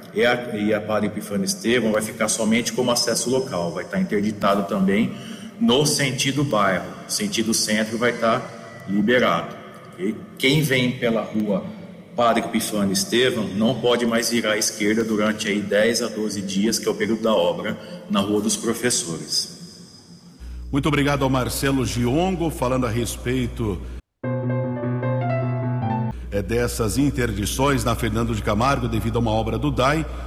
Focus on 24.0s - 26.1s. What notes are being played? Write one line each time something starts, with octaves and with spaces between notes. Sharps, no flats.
B2 C5
B2
C5
B2
D5
B2
B2 C5
B2 F5
E5
B2
B2
A2 G5
A5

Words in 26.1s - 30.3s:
é, dessas interdições na Fernando de Camargo, devido a uma obra do DAI,